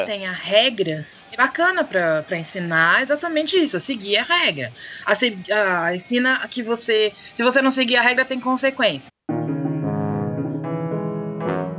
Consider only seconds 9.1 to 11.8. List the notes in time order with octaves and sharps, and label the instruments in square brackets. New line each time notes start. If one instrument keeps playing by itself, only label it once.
[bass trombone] A#2 [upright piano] D#3
[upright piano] C#3
D#3
[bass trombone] G#2 [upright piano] C#3
[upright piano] B2
C#3
D#3
C#3
E3
G#3
E3
[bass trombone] F#2 [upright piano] F#3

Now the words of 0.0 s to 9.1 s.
tenha regras é bacana pra pra ensinar exatamente isso, a seguir a regra. A, a- ensina que você, se você não seguir a regra, tem consequência.